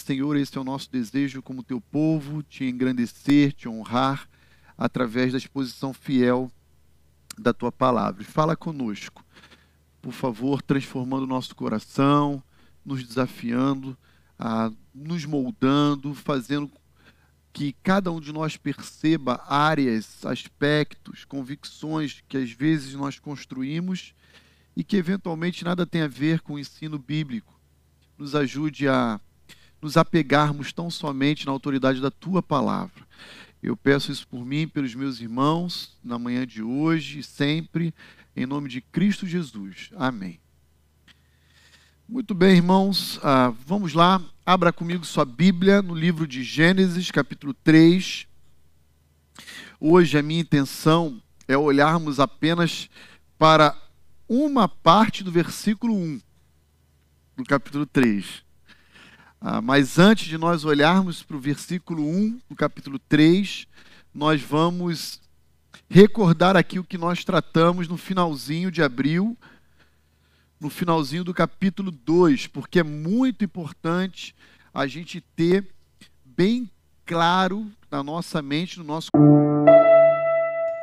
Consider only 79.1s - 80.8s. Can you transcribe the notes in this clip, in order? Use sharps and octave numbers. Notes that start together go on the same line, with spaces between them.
D3
E5